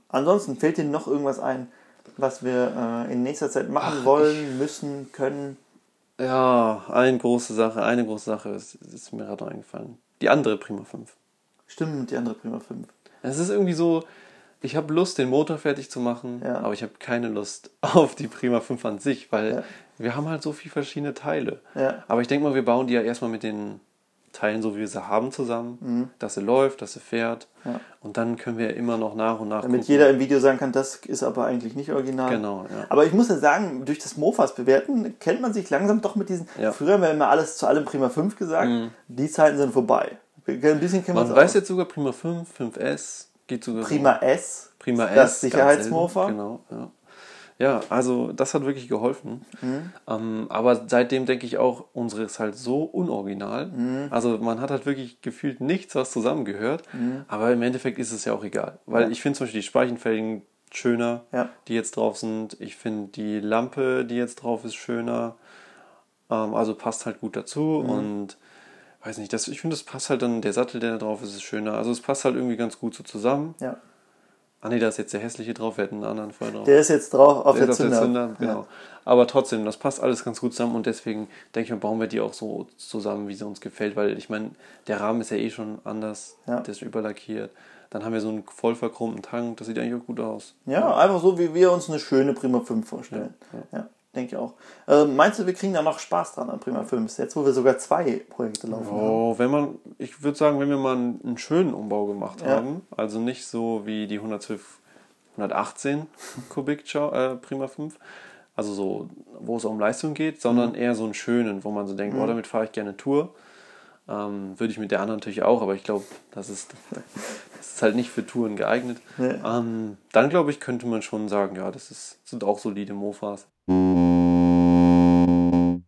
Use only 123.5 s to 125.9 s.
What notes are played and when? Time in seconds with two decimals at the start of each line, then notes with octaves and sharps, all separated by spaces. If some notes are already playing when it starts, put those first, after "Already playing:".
123.69 F#2
123.94 F2
125.27 F2
125.52 F2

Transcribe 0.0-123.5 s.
Ansonsten fällt dir noch irgendwas ein, was wir äh, in nächster Zeit machen wollen, müssen, können? Ja, eine große Sache, eine große Sache ist, ist mir gerade eingefallen. Die andere Prima 5. Stimmt, die andere Prima 5. Es ist irgendwie so, ich habe Lust, den Motor fertig zu machen, Ja. aber ich habe keine Lust auf die Prima 5 an sich, weil Ja. wir haben halt so viele verschiedene Teile. Ja. Aber ich denke mal, wir bauen die ja erstmal mit den Teilen, so wie wir sie haben, zusammen, dass sie läuft, dass sie fährt. Mhm. Und dann können wir immer noch nach und nach Damit gucken. jeder im Video sagen kann, das ist aber eigentlich nicht original. Genau. Aber ich muss ja sagen, durch das Mofas bewerten kennt man sich langsam doch mit diesen. Mhm. Früher haben wir immer alles zu allem Prima 5 gesagt. Die Zeiten sind vorbei. Ein bisschen kennen Man weiß jetzt sogar Prima 5, 5S, geht sogar so. Prima S. Prima S. Das Sicherheitsmofa. Genau, ja. Ja, also das hat wirklich geholfen. Mhm. Ähm, aber seitdem denke ich auch, unsere ist halt so unoriginal. Mhm. Also man hat halt wirklich gefühlt nichts, was zusammengehört. Aber im Endeffekt ist es ja auch egal. Weil ich finde zum Beispiel die Speichenfelgen schöner, Ja. die jetzt drauf sind. Ich finde die Lampe, die jetzt drauf ist, schöner. Ähm, also passt halt gut dazu. Mhm. Und weiß nicht, das, ich finde, das passt halt dann, der Sattel, der da drauf ist, ist schöner. Also es passt halt irgendwie ganz gut so zusammen. Ja. Ah nee, da ist jetzt der hässliche drauf, wir hätten einen anderen vorher drauf. Der ist jetzt drauf auf Der der, ist auf Zünder. der Zünder, genau. Aber trotzdem, das passt alles ganz gut zusammen und deswegen denke ich mal, bauen wir die auch so zusammen, wie sie uns gefällt, weil ich meine, der Rahmen ist ja eh schon anders, Ja. der ist überlackiert. Dann haben wir so einen voll verchromten Tank, das sieht eigentlich auch gut aus. Ja. ja, einfach so, wie wir uns eine schöne Prima 5 vorstellen. Ja, denke ich auch. Äh, meinst du, wir kriegen da noch Spaß dran an Prima 5? Jetzt, wo wir sogar zwei Projekte laufen haben. Oh, wenn man, ich würde sagen, wenn wir mal einen, einen schönen Umbau gemacht Ja. haben, also nicht so wie die 112, 118 Kubik äh, Prima 5, also so, wo es um Leistung geht, sondern eher so einen schönen, wo man so denkt, oh, damit fahre ich gerne Tour. Ähm, würde ich mit der anderen natürlich auch, aber ich glaube, das ist, das ist halt nicht für Touren geeignet. Nee. Ähm, dann glaube ich, könnte man schon sagen, ja, das ist, sind auch solide Mofas.